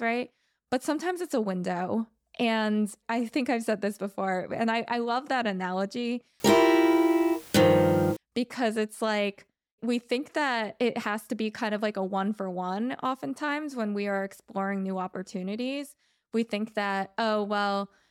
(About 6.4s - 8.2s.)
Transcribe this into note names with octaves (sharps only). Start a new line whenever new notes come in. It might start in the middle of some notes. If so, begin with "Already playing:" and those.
E4 F4 G4 A#4
G2 D#3 F3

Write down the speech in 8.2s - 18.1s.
because it's like we think that it has to be kind of like a one for one, oftentimes when we are exploring new opportunities. We think that, oh, well,